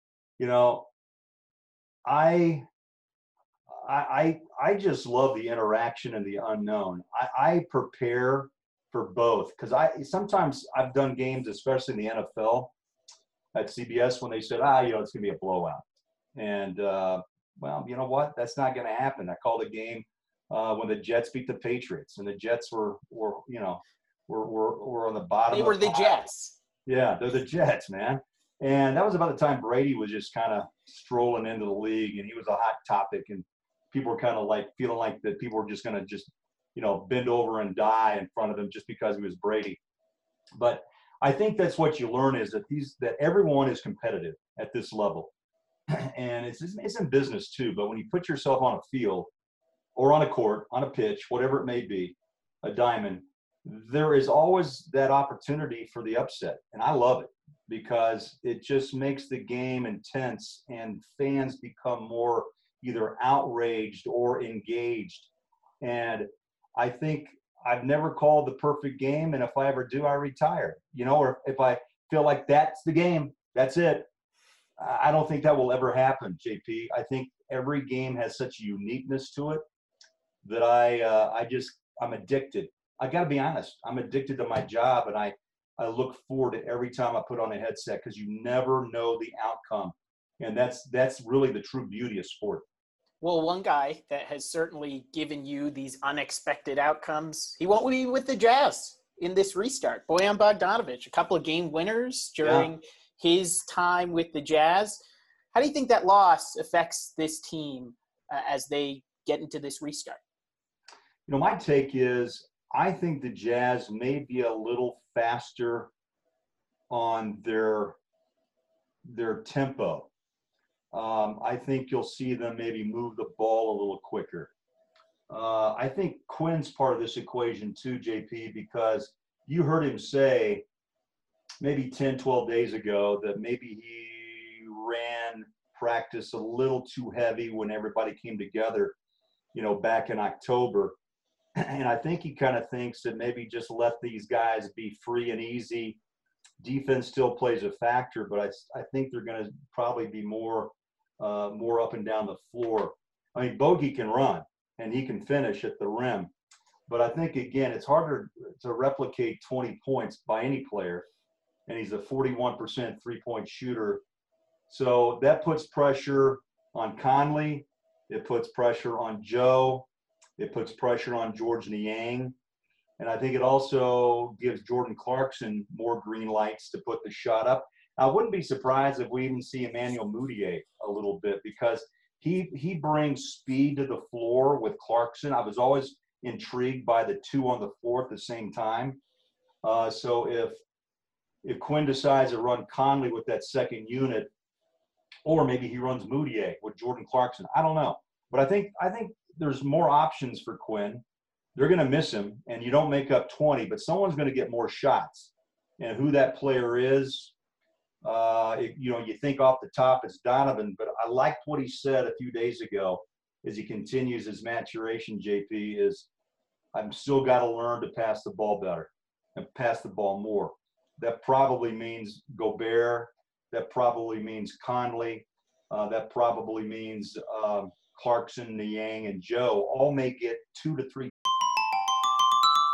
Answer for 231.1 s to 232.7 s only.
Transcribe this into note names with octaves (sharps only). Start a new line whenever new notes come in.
C6
B5
A5
G5
C6
D6
C6
D6
E6
D6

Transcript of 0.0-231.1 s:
You know, I I I just love the interaction and the unknown. I, I prepare for both because I sometimes I've done games, especially in the NFL at CBS, when they said, ah, you know, it's gonna be a blowout, and uh, well, you know what? That's not gonna happen. I called a game uh, when the Jets beat the Patriots, and the Jets were were you know were were, were on the bottom. They were the Jets. Yeah, they're the Jets, man. And that was about the time Brady was just kind of strolling into the league, and he was a hot topic, and people were kind of like feeling like that people were just going to just, you know, bend over and die in front of him just because he was Brady. But I think that's what you learn is that these that everyone is competitive at this level, and it's it's in business too. But when you put yourself on a field or on a court, on a pitch, whatever it may be, a diamond, there is always that opportunity for the upset, and I love it because it just makes the game intense and fans become more either outraged or engaged. And I think I've never called the perfect game, and if I ever do, I retire. You know, or if I feel like that's the game, that's it. I don't think that will ever happen, JP. I think every game has such a uniqueness to it that I uh, I just I'm addicted. I got to be honest. I'm addicted to my job, and I I look forward to every time I put on a headset because you never know the outcome, and that's that's really the true beauty of sport. Well, one guy that has certainly given you these unexpected outcomes, he won't be with the Jazz in this restart. Bojan Bogdanovich, a couple of game winners during yeah. his time with the Jazz. How do you think that loss affects this team uh, as they get into this restart? You know, my take is I think the Jazz may be a little faster on their their tempo. Um, I think you'll see them maybe move the ball a little quicker. Uh, I think Quin's part of this equation too, JP, because you heard him say maybe 10, 12 days ago that maybe he ran practice a little too heavy when everybody came together, you know, back in October. And I think he kind of thinks that maybe just let these guys be free and easy. Defense still plays a factor, but I, I think they're going to probably be more uh, more up and down the floor. I mean, Bogey can run and he can finish at the rim, but I think again it's harder to replicate 20 points by any player, and he's a 41% three-point shooter. So that puts pressure on Conley. It puts pressure on Joe. It puts pressure on Georges Niang. And I think it also gives Jordan Clarkson more green lights to put the shot up. I wouldn't be surprised if we even see Emmanuel Mudiay a little bit because he he brings speed to the floor with Clarkson. I was always intrigued by the two on the floor at the same time. Uh, so if if Quin decides to run Conley with that second unit, or maybe he runs Mudiay with Jordan Clarkson, I don't know. But I think I think there's more options for Quin. They're going to miss him, and you don't make up 20, but someone's going to get more shots. And who that player is, uh, you know, you think off the top it's Donovan, but I liked what he said a few days ago as he continues his maturation. JP is, I'm still got to learn to pass the ball better and pass the ball more. That probably means Gobert. That probably means Conley. Uh, that probably means um, Clarkson, Niang, and Joe all may get two to three